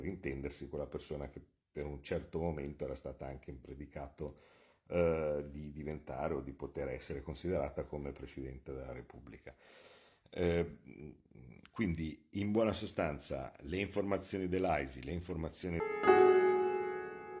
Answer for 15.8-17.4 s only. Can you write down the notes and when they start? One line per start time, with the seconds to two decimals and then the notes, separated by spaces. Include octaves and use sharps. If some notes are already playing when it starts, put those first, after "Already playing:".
Already playing: G#4 A4
16.03 G#4
16.07 F#4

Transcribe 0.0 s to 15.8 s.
intendersi quella persona che per un certo momento era stata anche in predicato eh, di diventare o di poter essere considerata come Presidente della Repubblica. Eh, quindi in buona sostanza le informazioni dell'AISI, le informazioni